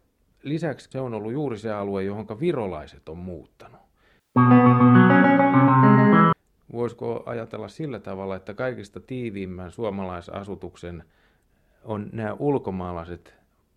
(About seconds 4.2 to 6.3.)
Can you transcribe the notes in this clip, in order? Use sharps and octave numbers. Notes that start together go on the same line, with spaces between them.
B2
B3
B2
B2
F#3
C#4
C#4
C#4
C3
C3
G#3
G#3
E3